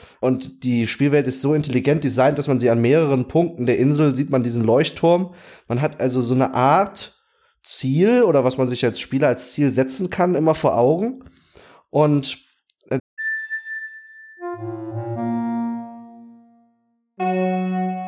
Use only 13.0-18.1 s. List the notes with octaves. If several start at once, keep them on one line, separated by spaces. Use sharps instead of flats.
A6
F4
A2
A#2
A#3
F#3 F#4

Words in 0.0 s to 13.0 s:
Und die Spielwelt ist so intelligent designt, dass man sie an mehreren Punkten der Insel sieht man diesen Leuchtturm. Man hat also so eine Art Ziel oder was man sich als Spieler als Ziel setzen kann, immer vor Augen. Und äh,